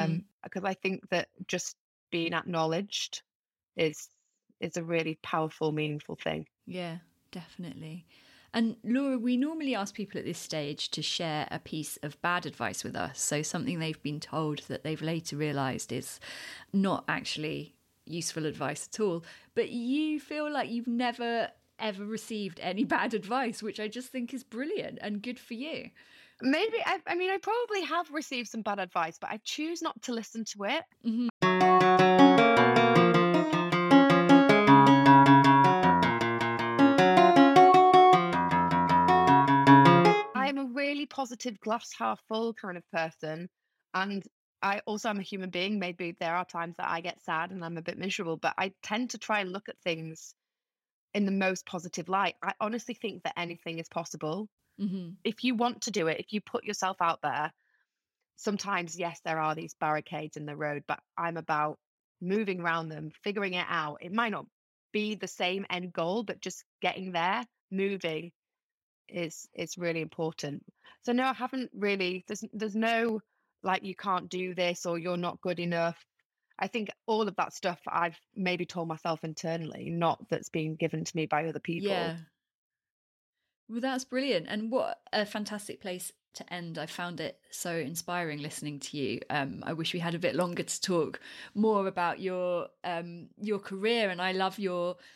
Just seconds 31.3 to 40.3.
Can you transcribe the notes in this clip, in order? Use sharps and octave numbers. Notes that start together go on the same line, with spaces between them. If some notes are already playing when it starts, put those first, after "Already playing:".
F#3
F#4
F#3
F#3
C#4
A#3
B2
A#3
F3
F3
D#4
F3
F3
C#4
F3
C#4
G#3
C#3
C#4
C#3
C#3
C#3
F#3
F2
A#2
A#2
A#2
A#2
C#4
F#3
F4
C#4
F#4
F#4
F#4
F3
F2
F2
F2
F2
F#4
C#3
C#3
C#3
F3
G#4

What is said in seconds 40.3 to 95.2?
I am a really positive, glass half full kind of person, and I also am a human being. Maybe there are times that I get sad and I'm a bit miserable, but I tend to try and look at things in the most positive light. I honestly think that anything is possible. Mhm. if you want to do it, if you put yourself out there, sometimes, yes, there are these barricades in the road, but I'm about moving around them, figuring it out. It might not be the same end goal, but just getting there, moving is is really important. So no, I haven't really there's there's no like you can't do this or you're not good enough. I think all of that stuff I've maybe told myself internally, not that's being given to me by other people. Yeah. Well, that's brilliant. And what a fantastic place to end. I found it so inspiring listening to you. Um, I wish we had a bit longer to talk more about your um, your career, and I love your